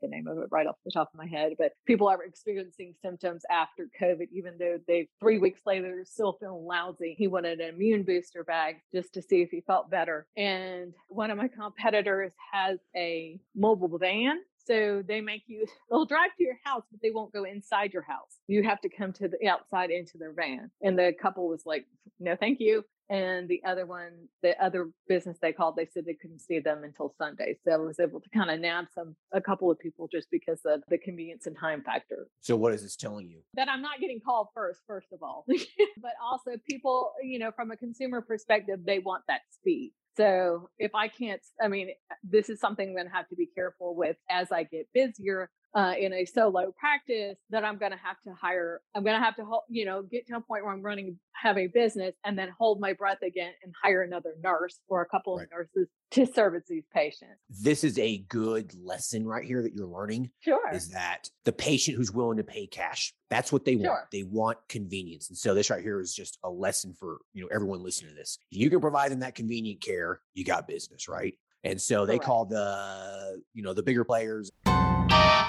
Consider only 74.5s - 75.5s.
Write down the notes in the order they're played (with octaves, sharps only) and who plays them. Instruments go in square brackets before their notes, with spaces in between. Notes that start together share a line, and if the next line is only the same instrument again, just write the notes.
[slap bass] B1 F2 G3 [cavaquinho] A4 C5 F#5
[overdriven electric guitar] A3 G4 [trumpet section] D#5 D6 [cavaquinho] A#5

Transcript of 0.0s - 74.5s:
the name of it right off the top of my head, but people are experiencing symptoms after COVID, even though they three weeks later still feeling lousy. He wanted an immune booster bag just to see if he felt better. And one of my competitors has a mobile van so they make you, they'll drive to your house, but they won't go inside your house. You have to come to the outside into their van. And the couple was like, no, thank you. And the other one, the other business they called, they said they couldn't see them until Sunday. So I was able to kind of nab some, a couple of people just because of the convenience and time factor. So, what is this telling you? That I'm not getting called first, first of all, but also people, you know, from a consumer perspective, they want that speed. So if I can't, I mean, this is something I'm going to have to be careful with as I get busier uh, in a solo practice that I'm going to have to hire. I'm going to have to, you know, get to a point where I'm running, have a business and then hold my breath again and hire another nurse or a couple Right. of nurses to service these patients. This is a good lesson right here that you're learning Sure. is that the patient who's willing to pay cash, that's what they Sure. want. They want convenience. And so this right here is just a lesson for, you know, everyone listening to this. You can provide them that convenient care, you got business, right? And so they Correct. called the, you know, the bigger players